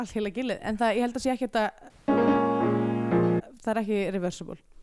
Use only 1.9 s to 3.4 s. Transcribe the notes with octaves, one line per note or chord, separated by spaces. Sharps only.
A#2 G#3 C#4
A#3
C#4
A#2 G#3
A#2 F3 G#3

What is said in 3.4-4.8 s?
það er ekki reversible.